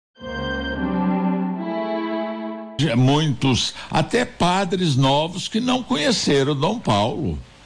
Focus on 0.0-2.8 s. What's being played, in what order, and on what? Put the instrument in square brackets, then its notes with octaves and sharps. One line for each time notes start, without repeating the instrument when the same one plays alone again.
[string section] C#2 A#3 C5 G6
F#3 G3 C4 D4
A3 E4 G#4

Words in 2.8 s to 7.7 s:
muitos, até padres novos que não conheceram Dom Paulo.